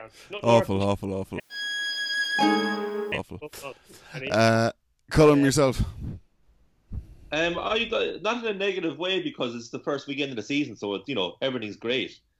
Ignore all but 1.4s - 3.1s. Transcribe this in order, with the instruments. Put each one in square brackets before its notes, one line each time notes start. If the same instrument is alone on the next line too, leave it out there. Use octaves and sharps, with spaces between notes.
[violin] G#6
[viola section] G#3 A3 [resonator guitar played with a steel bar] D#4 C#5 G#5